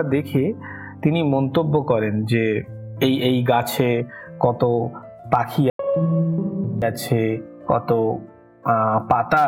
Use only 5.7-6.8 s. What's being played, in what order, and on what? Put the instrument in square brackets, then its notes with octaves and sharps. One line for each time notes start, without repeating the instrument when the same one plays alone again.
[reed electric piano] C#5
E3
G3
A#2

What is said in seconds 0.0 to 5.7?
দেখে তিনি মন্তব্য করেন যে এই এই গাছে কত পাখি